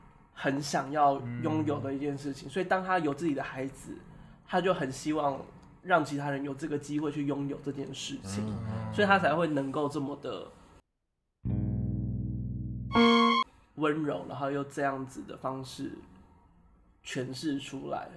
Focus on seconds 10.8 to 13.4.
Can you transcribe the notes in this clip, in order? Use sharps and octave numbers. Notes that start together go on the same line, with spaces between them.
B1 G#2
A#3 C6 C#6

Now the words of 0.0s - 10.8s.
很想要拥有的一件事情。嗯、所以当他有自己的孩子，他就很希望让其他人有这个机会去拥有这件事情，嗯、所以他才会能够这么的。